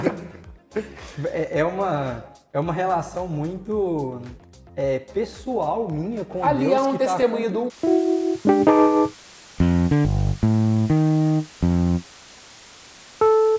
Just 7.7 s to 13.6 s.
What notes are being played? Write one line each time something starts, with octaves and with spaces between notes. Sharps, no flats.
E4 F#4
G#3 D4 G4
D#4 G#4 B4 A5 D6
F2
D3
G1
A2
D#3
F2
A4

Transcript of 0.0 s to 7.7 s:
É, é uma, é uma relação muito é, pessoal minha com Ali Deus é um tá testemunho do acontecendo.